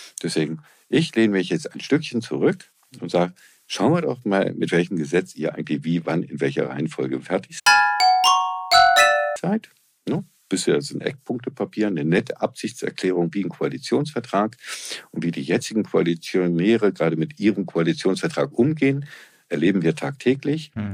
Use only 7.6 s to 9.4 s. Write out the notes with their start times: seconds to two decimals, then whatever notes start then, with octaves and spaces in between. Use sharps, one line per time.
7.66 G#5 B5 F6 G#6 A6 E7
8.00 F#5
8.24 A#5 C6 C#6
8.72 F5 F#5 E6 F#6
8.96 D5 E6 A6 B6 D#7 E7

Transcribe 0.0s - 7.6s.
Deswegen, ich lehne mich jetzt ein Stückchen zurück und sage, schauen wir doch mal, mit welchem Gesetz ihr eigentlich wie, wann, in welcher Reihenfolge fertig